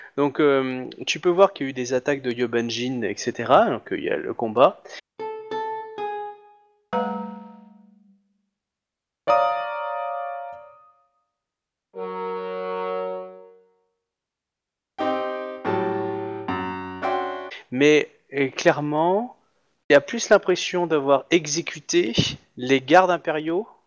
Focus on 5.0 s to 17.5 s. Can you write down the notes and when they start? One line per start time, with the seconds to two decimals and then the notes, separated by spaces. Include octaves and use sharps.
5.19 A4
5.51 A4
5.98 G#4
6.93 G3 A3 B4 F#5 A#5
9.27 C#5 D5 F5 A#5 D#6
11.96 F#3 A#4
14.98 C4 D#4 G4 G5
15.65 A2 F#3 G3 A5
16.48 F#2
17.02 C#4 D4 F#4 E5 G5 C6